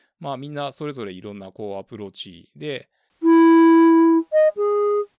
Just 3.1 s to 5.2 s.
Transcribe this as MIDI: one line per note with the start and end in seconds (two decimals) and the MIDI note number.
3.23 4.18 64
4.33 4.48 75
4.57 5.00 68